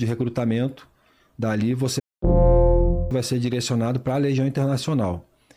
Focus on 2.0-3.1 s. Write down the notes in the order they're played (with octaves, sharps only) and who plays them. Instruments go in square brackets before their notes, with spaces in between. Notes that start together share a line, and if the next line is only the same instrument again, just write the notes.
[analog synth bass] E1 [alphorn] F3